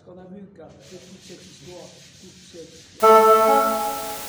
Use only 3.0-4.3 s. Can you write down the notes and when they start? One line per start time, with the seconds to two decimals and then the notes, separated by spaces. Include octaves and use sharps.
3.02 A3 A4
3.18 A3
3.33 A3
3.47 C#4